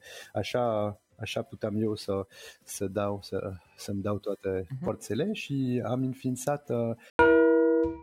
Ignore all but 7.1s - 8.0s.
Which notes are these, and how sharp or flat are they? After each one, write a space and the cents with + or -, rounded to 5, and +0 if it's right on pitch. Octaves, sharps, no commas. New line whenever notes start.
E4 +0 A#4 +40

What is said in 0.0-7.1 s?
Așa așa puteam eu să, să dau, să, să-mi dau toate uh-huh. porțele și am înființat uh,